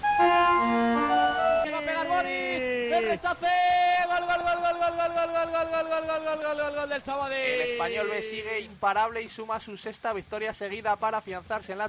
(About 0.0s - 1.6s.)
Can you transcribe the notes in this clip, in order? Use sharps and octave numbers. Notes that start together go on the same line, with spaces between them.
G#5
F4
A#3
D4
F#5
E5